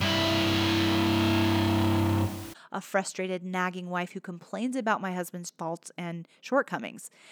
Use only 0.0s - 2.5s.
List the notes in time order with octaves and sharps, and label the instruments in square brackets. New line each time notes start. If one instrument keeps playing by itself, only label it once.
[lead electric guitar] G2 E4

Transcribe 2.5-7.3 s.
a frustrated, nagging wife who complains about my husband's faults and shortcomings.